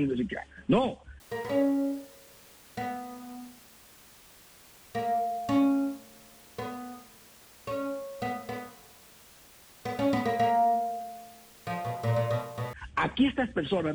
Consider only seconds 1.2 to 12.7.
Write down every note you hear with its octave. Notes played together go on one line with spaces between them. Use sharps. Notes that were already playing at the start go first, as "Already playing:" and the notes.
A#3
B3
C#4
B3
A#3
C#4
B3
C#4
B3
B3
B3
C#4
B3
A#3
A#3
F3
B2
A#2
A#2
B2
B2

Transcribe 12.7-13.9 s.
aquí estas personas